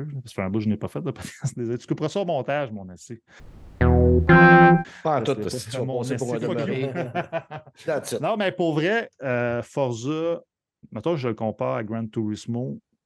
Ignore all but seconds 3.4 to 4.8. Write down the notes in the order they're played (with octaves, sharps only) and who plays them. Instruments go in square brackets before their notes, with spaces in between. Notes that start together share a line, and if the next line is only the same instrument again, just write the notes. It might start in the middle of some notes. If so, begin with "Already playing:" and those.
[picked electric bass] E2 [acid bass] B2
[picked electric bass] E3 F3 [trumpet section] C4 G5 [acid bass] F4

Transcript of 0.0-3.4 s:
Parce que fait un bout, je n'ai pas fait de podcast. Désolé. Tu couperas ça au montage, mon essai.